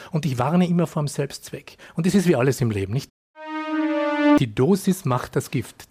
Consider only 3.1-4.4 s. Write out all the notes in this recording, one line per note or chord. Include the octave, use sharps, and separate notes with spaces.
D#4
D4